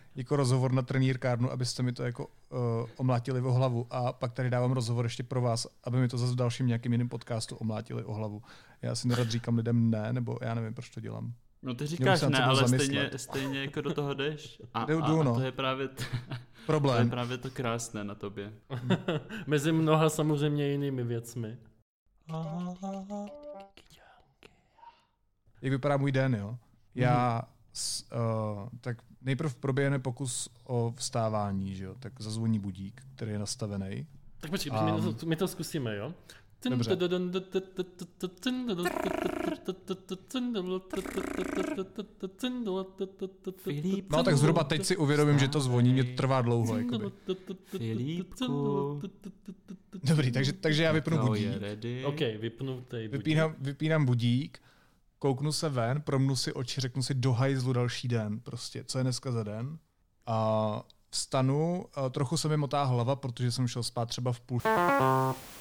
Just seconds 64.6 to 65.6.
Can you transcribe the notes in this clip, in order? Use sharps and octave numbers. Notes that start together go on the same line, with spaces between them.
A3
F3
C#4
C3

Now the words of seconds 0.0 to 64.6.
jako rozhovor na trenýrkárnu, abyste mi to jako uh, omlátili o hlavu a pak tady dávám rozhovor ještě pro vás, aby mi to zase v dalším nějakým jiným podcastu omlátili o hlavu. Já si nerad říkám lidem ne, nebo já nevím, proč to dělám. No ty říkáš ne, ale zamyslet. stejně, stejně jako do toho jdeš. A, Jdu, a, a no. to je právě t- to je Problém. právě to krásné na tobě. Mezi mnoha samozřejmě jinými věcmi. Jak vypadá můj den, jo? Já s, uh, tak nejprve proběhne pokus o vstávání, že jo? Tak zazvoní budík, který je nastavený. Tak počkej, A- my, to, my to zkusíme, jo? Dobře. Filip, No tak zhruba teď si uvědomím, že to zvoní, mě to trvá dlouho. Jakoby. Filipku. Dobrý, takže, takže já vypnu budík. OK, vypnutej. budík. Vypínám, vypínám budík, kouknu se ven, promnu si oči, řeknu si do hajzlu další den, prostě, co je dneska za den. A vstanu, a trochu se mi motá hlava, protože jsem šel spát třeba v půl